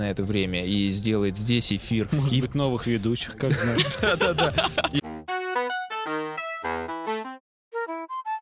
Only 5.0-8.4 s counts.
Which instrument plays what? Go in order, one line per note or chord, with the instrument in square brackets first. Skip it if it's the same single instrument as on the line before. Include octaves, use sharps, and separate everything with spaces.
[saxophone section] D#2
F#4
B3
F#5
A4
D#3
E5
E2
E3
A3
C4
[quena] A#4
E4
C6
A5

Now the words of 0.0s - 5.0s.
на это время и сделает здесь эфир. Может И быть, новых ведущих, как знать. да-да-да. И